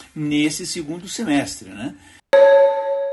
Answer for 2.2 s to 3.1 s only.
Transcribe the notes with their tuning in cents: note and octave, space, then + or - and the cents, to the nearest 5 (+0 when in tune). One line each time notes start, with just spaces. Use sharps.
C#5 +0 A5 +10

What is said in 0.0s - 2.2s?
nesse segundo semestre, né?